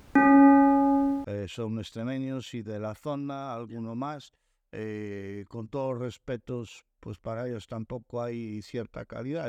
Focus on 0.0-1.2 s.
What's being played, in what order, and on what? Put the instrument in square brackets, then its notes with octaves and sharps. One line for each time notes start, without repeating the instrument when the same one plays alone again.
[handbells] C#4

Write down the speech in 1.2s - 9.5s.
eh, son extremeños y de la zona, alguno más. Eh, con todos los respetos, pues para ellos tampoco hay cierta calidad.